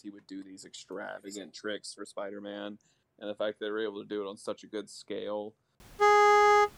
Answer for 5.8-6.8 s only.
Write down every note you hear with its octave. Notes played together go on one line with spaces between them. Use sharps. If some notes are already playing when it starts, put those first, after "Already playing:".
G#4